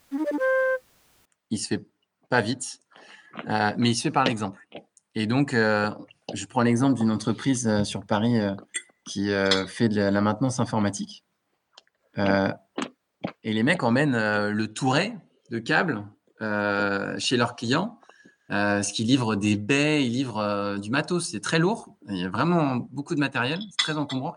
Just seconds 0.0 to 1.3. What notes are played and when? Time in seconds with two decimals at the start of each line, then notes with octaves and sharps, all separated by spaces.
0.12 C#4
0.19 D#4
0.26 D5
0.32 D4
0.39 C5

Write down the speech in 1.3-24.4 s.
Il se fait pas vite, mais il se fait par l'exemple. Et donc, je prends l'exemple d'une entreprise sur Paris qui fait de la, maintenance informatique. et les mecs emmènent le touret de câbles chez leurs clients euh, ce qui livre des baies, ils livrent euh, du matos, c'est très lourd. Il y a vraiment beaucoup de matériel, c'est très encombrant.